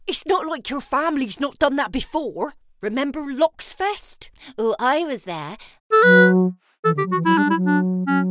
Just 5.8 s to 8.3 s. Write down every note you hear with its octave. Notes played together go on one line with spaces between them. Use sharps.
A4
F#3 B4
E3 A4
D3 G4
F#3
F#4
E3
F#3 E4
G3
D4
G3 E4
F#3
D4
F#3 C#4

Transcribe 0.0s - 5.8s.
It's not like your family's not done that before. Remember Locksfest? Oh, I was there.